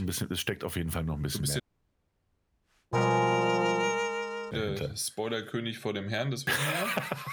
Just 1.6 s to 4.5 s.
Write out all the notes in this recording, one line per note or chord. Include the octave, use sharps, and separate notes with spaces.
B2 F3 G3 G#3 A#4